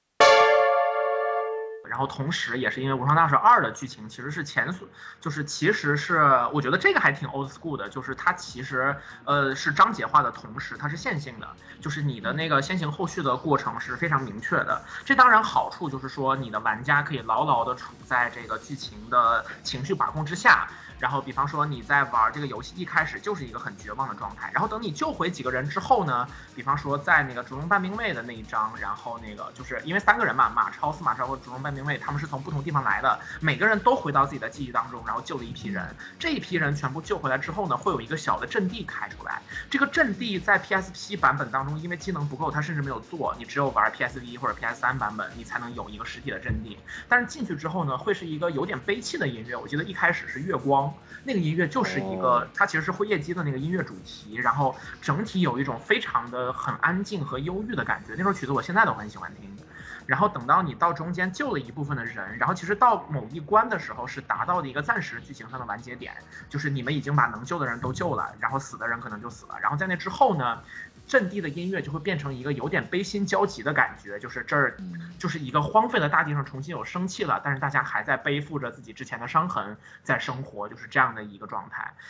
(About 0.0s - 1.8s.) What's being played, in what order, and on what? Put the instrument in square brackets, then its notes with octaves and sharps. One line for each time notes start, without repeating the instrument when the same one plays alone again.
[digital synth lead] A4 [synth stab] C#5 D5 F5